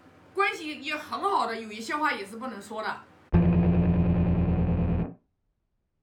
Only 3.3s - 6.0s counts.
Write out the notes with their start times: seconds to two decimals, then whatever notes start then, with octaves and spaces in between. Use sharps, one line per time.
3.33 D#1 F2 E3 F3